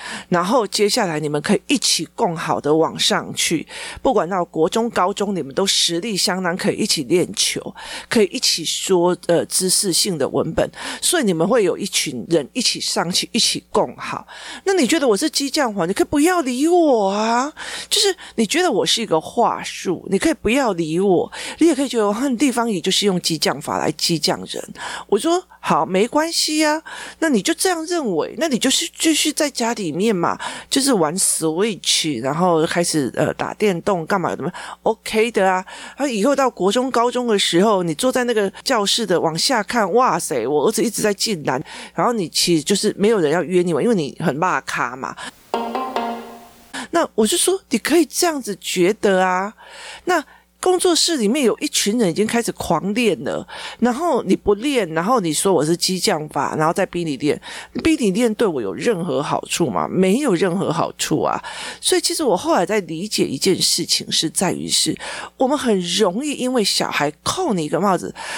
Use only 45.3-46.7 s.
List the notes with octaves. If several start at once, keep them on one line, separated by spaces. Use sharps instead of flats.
A#3
C4
A#3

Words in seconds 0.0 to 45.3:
然后接下来你们可以一起共好的往上去。不管到国中、高中，你们都实力相当，可以一起练球，可以一起说呃知识性的文本，所以你们会有一群人一起上去，一起共好。那你觉得我是激将法？你可以不要理我啊！就是你觉得我是一个话术，你可以不要理我，你也可以觉得我很地方也就是用激将法来激将人。我说好，没关系呀、啊，那你。就这样认为，那你就是继续在家里面嘛，就是玩 Switch，然后开始呃打电动干嘛的嘛？OK 的啊。然后以后到国中、高中的时候，你坐在那个教室的往下看，哇塞，我儿子一直在进来，然后你其实就是没有人要约你嘛，因为你很骂咖嘛。